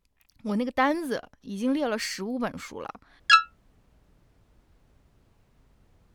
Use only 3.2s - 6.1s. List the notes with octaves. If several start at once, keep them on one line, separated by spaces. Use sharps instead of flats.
E6 F6 G#6